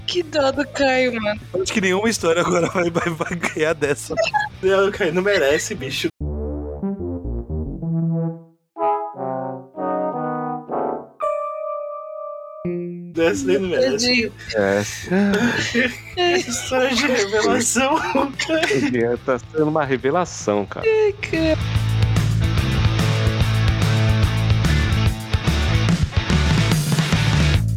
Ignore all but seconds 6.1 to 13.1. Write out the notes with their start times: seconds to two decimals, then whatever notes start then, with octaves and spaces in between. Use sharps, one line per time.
6.20 D2
6.82 G3
6.99 F2
7.24 A#1
7.49 D#2
7.66 F#1
7.82 E3
8.02 E3
8.78 E4 G#4
9.16 C3 F#3
9.76 F#2 C#3 F#3 D#4
10.12 D#3 B3
10.68 D#2 C#3 F3 G3 A3 B3
11.20 D5 D#5 D6 D#6
12.65 F3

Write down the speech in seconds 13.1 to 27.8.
Dessa daí não merece. É, história de revelação. tá sendo uma revelação, cara. Ai, cara.